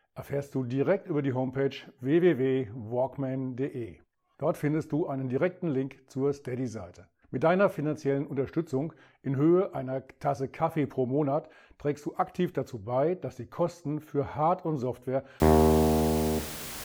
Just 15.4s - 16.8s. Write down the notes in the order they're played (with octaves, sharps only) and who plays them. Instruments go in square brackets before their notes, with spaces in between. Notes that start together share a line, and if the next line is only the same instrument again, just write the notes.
[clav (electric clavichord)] D#2